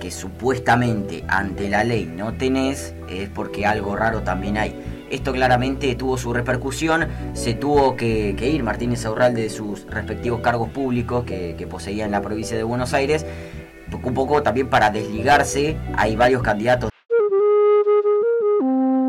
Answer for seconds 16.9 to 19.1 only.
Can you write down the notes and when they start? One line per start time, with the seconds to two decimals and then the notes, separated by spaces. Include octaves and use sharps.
17.11 A#4
17.20 G#4
17.30 G4
17.40 G#4
17.85 G#4
18.04 G#4
18.23 A#4
18.42 G#4
18.61 C4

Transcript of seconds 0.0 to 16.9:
que supuestamente ante la ley no tenés, es porque algo raro también hay. Esto claramente tuvo su repercusión, se tuvo que, ir Martínez Aurralde de sus respectivos cargos públicos que, que poseía en la provincia de Buenos Aires, un poco también para desligarse, hay varios candidatos